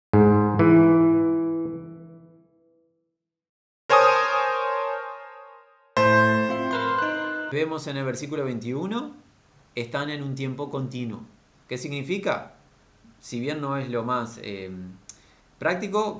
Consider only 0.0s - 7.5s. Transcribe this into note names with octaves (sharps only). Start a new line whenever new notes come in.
G#2
E3
A#4 C5 C#5 G#5 A5 D#6
A2 A3 C5
C4 F4 E5
A#4 B4 C6
D#4 F#6